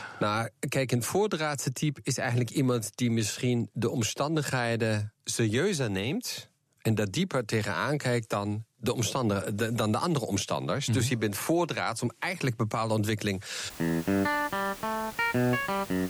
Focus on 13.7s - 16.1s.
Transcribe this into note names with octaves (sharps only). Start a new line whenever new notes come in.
E2
G2
D4
G3
A3
A#4
B2
C#5
G3
F#2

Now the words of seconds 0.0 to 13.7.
Nou, kijk, een voordraadse type is eigenlijk iemand die misschien de omstandigheden serieuzer neemt. En daar dieper tegenaan kijkt dan de, omstander, de- dan de andere omstanders. Dus je bent voordraads om eigenlijk bepaalde ontwikkeling